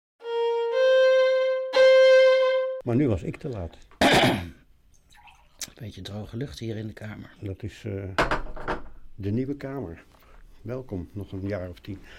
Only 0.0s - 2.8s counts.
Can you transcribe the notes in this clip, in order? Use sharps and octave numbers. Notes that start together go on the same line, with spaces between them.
A#4
C5
C5